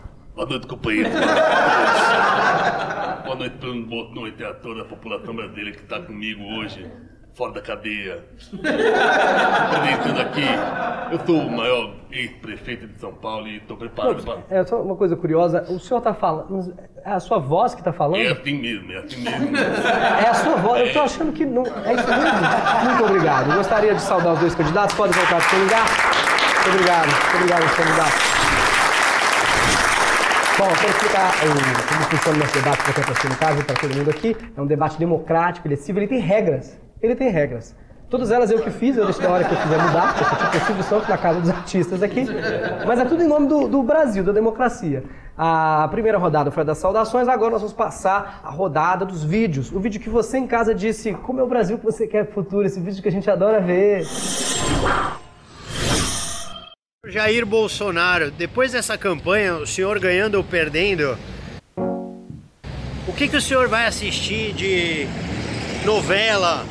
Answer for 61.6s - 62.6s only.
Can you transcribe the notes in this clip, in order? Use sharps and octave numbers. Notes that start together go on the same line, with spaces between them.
F#3 A#3 C#4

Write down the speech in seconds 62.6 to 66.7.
o que, que o senhor vai assistir de novela,